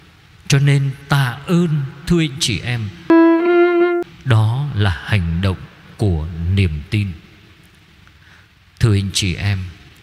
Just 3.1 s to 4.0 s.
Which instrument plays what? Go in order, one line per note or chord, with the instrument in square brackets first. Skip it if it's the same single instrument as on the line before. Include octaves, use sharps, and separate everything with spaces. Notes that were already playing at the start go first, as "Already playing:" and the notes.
Already playing: [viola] E4
F4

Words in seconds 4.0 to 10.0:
đó là hành động của niềm tin. Thưa anh chị em